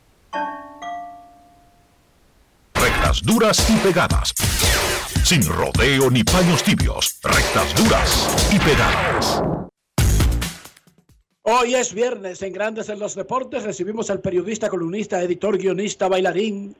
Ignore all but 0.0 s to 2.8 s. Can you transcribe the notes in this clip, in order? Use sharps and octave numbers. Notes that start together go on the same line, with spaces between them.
C#4 D4 D5 E5 A5 C#6
F5 D6